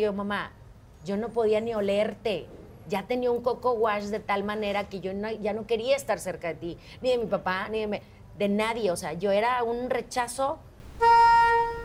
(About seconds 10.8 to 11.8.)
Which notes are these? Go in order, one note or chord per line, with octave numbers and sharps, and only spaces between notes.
A#4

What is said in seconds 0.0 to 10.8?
Y yo, mamá, yo no podía ni olerte. Ya tenía un coco wash de tal manera que yo no- ya no quería estar cerca de ti, ni de mi papá, ni de, mi- de nadie. O sea, yo era un rechazo